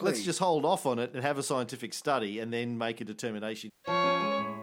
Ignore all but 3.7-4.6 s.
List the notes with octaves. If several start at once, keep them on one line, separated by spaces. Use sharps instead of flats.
F3 C#5
C#4
G#3
A2